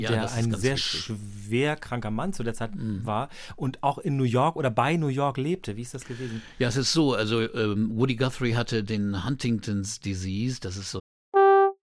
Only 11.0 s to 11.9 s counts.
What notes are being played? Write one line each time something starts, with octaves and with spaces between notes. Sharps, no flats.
G4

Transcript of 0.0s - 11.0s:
ja, der ein sehr wichtig. schwer kranker Mann zu der Zeit mhm. war und auch in New York oder bei New York lebte. Wie ist das gewesen? Ja, es ist so, also ähm, Woody Guthrie hatte den Huntington's Disease, das ist so